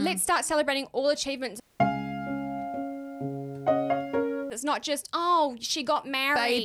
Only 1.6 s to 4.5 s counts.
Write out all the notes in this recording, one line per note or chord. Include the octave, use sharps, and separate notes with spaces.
C#2 F5 G#5
C#4
C#4
C#3
C#4 D#5 F#5
C#5 F5
C#4 A#4 C#5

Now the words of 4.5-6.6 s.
It's not just, oh, she got married.